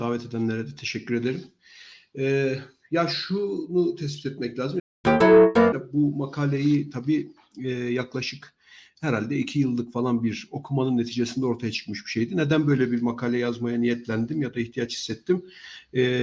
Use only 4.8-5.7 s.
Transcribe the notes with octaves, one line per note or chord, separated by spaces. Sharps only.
D#2 G4
F#3 E4 A4
F#2 A#3 B3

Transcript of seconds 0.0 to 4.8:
Davet edenlere de teşekkür ederim. E, ya şunu tespit etmek lazım.